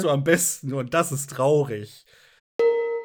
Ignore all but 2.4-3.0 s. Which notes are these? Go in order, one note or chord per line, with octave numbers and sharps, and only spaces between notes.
A#4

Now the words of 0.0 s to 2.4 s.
du am besten und das ist traurig.